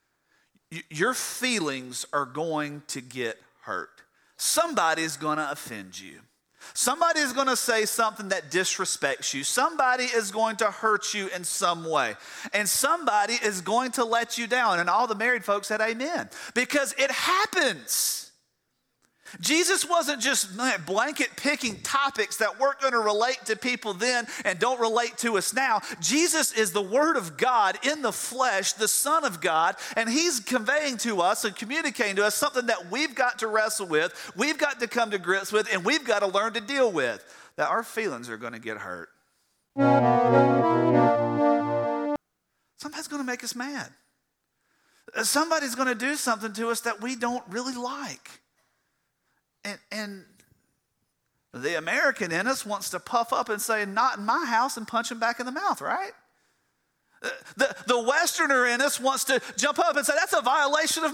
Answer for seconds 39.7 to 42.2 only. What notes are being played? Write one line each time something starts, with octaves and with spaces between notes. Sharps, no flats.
B2 C#4
A#3 B3
B2
C#4
A#3
E4
B2
A#3 D4
A#2
A#3
A#2
A#3